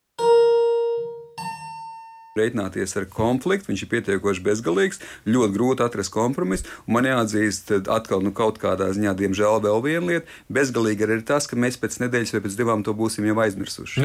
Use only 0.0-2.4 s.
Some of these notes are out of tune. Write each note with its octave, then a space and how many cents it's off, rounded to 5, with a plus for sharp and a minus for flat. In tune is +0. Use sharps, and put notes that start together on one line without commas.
A#4 +5
A5 +45